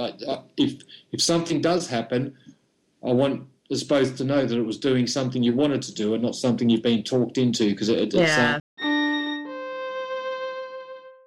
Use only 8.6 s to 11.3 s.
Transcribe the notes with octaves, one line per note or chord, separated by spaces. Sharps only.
D4 A#6
C5